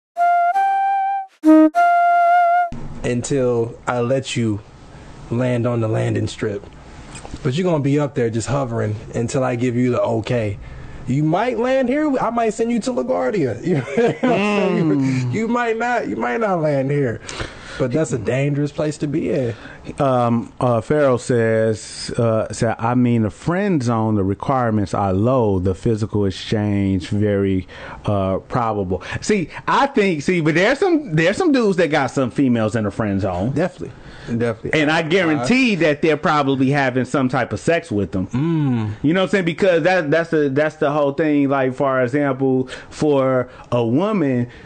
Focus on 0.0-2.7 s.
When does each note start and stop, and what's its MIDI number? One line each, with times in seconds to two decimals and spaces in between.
0.18 0.51 77
0.54 1.18 79
1.45 1.66 63
1.75 2.62 77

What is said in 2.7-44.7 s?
until I let you land on the landing strip, but you're gonna be up there just hovering until I give you the okay. You might land here. I might send you to LaGuardia. You, know what I'm saying? Hmm. you might not. You might not land here. But that's a dangerous place to be in. um uh Pharaoh says uh said I mean the friend zone the requirements are low the physical exchange very uh probable see I think see but there's some there's some dudes that got some females in the friend zone Definitely. Definitely. and I guarantee that they're probably having some type of sex with them. Mm. You know what I'm saying? Because that that's the that's the whole thing. Like for example, for a woman,